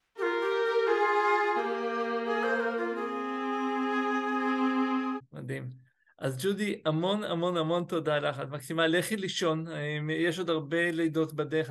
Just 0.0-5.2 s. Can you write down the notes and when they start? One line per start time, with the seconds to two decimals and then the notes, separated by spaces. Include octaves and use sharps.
0.18 F4 G4 A#4
0.41 G4
0.64 G4
0.87 F4 G#4
1.56 A#3 G4
2.26 G#4
2.43 C5
2.61 A#4
2.77 F4
2.95 C4 G#4
4.34 C4